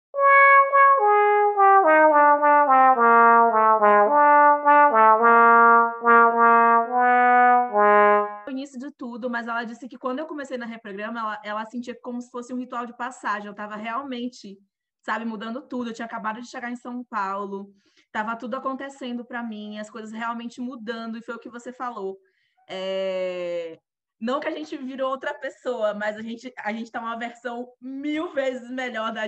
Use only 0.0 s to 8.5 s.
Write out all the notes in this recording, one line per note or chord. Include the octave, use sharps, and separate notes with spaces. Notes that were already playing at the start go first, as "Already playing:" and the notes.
C#5
C#5
G#4
G4
D#4
D4
D4
C4
A#3
A3
G#3
D4
D4
A3
A#3
A#3
A#3
B3
G#3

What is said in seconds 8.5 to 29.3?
o início de tudo, mas ela disse que quando eu comecei na Reprograma, ela, ela sentia como se fosse um ritual de passagem. Eu estava realmente, sabe, mudando tudo. Eu tinha acabado de chegar em São Paulo, estava tudo acontecendo para mim, as coisas realmente mudando, e foi o que você falou. É... Não que a gente virou outra pessoa, mas a gente a gente tá uma versão mil vezes melhor da